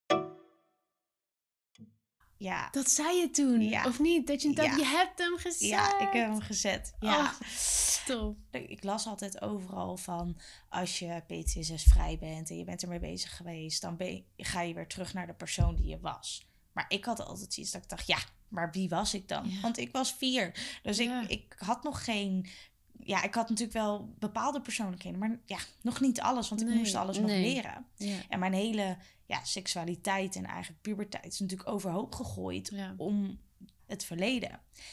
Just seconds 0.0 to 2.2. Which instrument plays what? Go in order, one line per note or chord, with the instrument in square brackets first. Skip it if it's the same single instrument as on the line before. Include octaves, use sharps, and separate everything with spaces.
[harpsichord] E4 F#4 D5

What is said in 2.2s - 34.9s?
Ja, Dat zei je toen, Ja. of niet? Dat je, dat, Ja. je hebt hem gezet. ja ik heb hem gezet. Ja. Oh. Ik las altijd overal van als je PTSS vrij bent en je bent ermee bezig geweest, dan ben je- ga je weer terug naar de persoon die je was. Maar ik had altijd iets dat ik dacht, ja, maar wie was ik dan? Ja. Want ik was vier. Dus ik, ik had nog geen. Ja, ik had natuurlijk wel bepaalde persoonlijkheden, maar ja, nog niet alles, want ik Nee, moest alles nog nee. leren. Ja. En mijn hele ja, seksualiteit en eigenlijk puberteit is natuurlijk overhoop gegooid Ja. om het verleden.